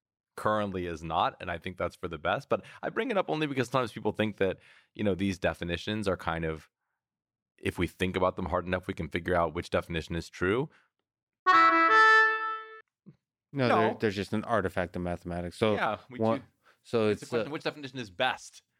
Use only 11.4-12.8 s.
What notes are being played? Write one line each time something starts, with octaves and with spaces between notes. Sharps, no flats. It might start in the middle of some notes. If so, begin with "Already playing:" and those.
F#4
E4
E4
A4